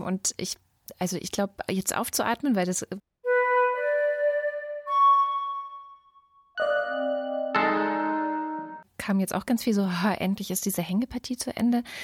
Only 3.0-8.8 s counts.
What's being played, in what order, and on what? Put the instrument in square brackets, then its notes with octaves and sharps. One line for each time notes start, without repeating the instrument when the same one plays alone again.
[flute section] B4
D5
C#6
[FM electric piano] D5 D#5 F#6 [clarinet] F5
[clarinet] C4
[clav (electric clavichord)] G#3 A4 [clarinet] D#4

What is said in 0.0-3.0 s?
Und ich also ich glaube, jetzt aufzuatmen, weil das